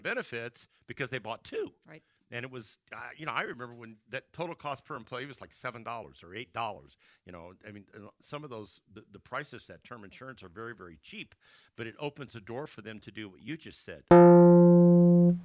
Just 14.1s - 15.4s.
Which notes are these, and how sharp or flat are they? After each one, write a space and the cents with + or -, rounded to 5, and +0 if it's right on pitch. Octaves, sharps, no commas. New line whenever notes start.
F3 -5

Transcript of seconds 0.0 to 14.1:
benefits because they bought two. Right. And it was, uh, you know, I remember when that total cost per employee was like seven dollars or eight dollars. You know, I mean, some of those the, the prices that term insurance are very, very cheap, but it opens a door for them to do what you just said.